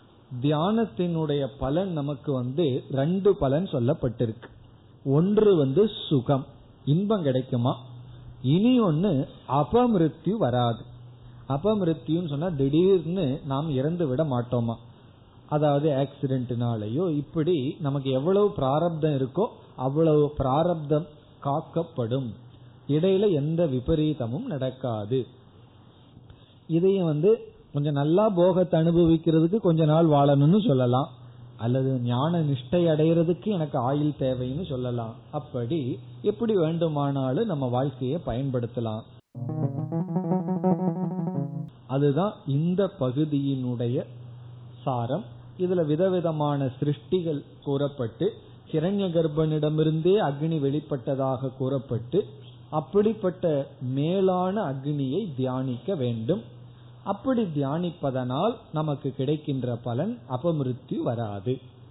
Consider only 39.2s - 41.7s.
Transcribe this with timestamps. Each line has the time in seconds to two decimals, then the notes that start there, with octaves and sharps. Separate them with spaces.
39.35 A#2 C#3
39.49 B2 D#3
39.63 A#2 C#3
39.78 B2 D#3
39.92 E3
40.00 F#3
40.08 E3
40.16 F#3
40.24 E3
40.32 F#3
40.40 E3
40.48 F#3
40.56 E3
40.63 F#3
40.71 E3
40.79 F#3
40.88 E3
40.96 F#3
41.03 E3
41.11 F#3
41.19 E3
41.27 F#3
41.35 C#3 E3